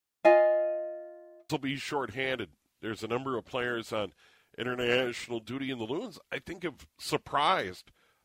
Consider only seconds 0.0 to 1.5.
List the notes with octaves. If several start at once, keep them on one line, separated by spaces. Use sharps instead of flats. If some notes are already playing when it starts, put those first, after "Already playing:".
F4 D#5 F5 G#5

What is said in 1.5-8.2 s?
will be shorthanded. There's a number of players on international duty, and the Loons, I think, have surprised